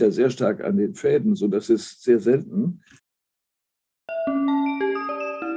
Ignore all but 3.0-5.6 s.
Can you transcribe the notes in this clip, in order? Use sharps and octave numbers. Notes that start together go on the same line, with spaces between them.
E5
C#4
A5
D7
G4
D#6
D5
E7
E4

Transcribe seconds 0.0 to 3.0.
er sehr stark an den Fäden, sodass es sehr selten